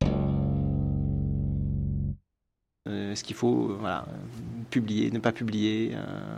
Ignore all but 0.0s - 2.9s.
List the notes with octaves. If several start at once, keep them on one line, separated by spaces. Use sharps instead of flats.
F#1 C#2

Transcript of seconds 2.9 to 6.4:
Euh, est-ce qu'il faut voilà, publier, ne pas publier, euh,